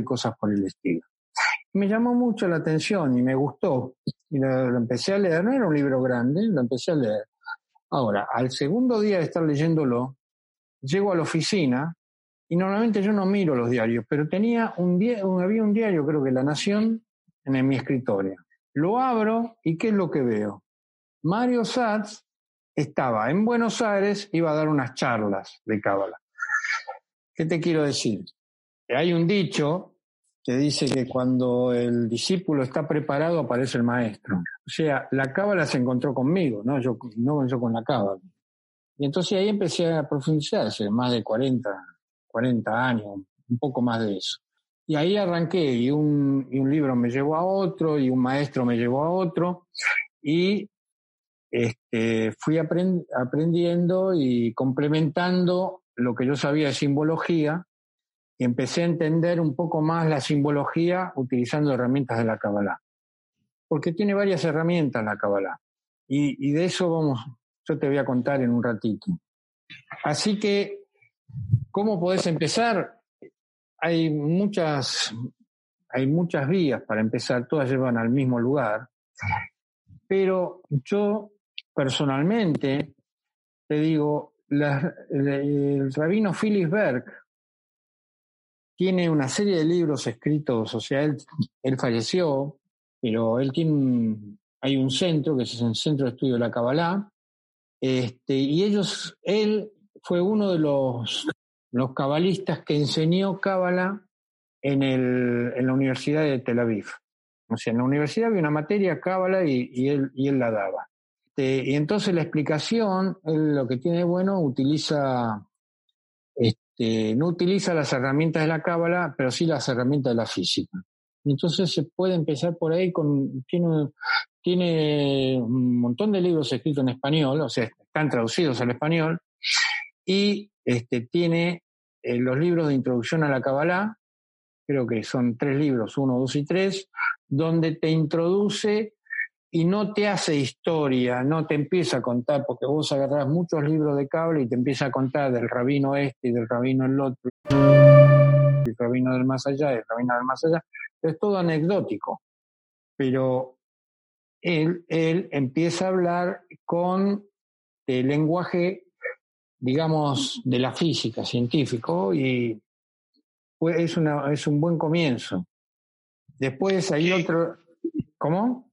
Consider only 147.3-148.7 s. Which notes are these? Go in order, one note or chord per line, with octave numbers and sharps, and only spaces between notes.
C#3 D5